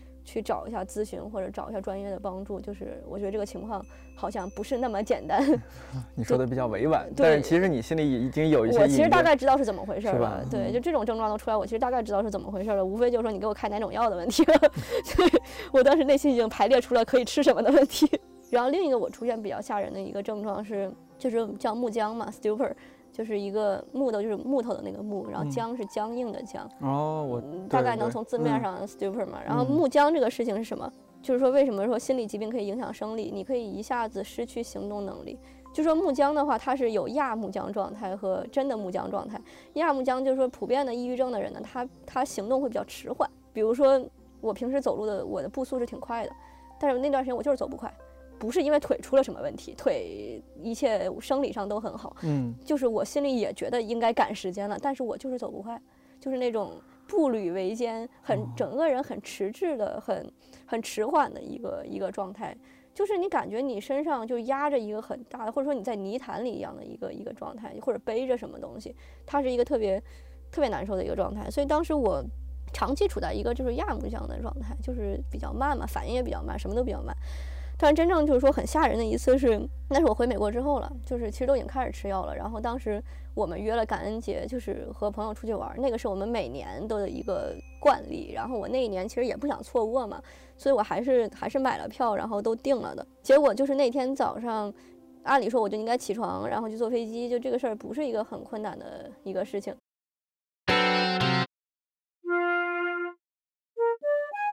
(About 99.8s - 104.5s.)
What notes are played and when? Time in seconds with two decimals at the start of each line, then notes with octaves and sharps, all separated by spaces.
100.69 F#3 C4 D4 A4 B4
101.21 C3 F3
102.24 F4
103.76 A#4
104.01 D5
104.32 G#5